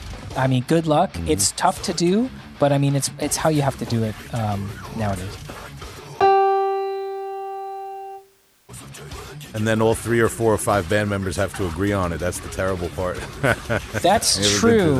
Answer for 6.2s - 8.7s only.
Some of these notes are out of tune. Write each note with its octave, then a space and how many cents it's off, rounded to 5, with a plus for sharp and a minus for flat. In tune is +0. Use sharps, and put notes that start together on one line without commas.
G4 -10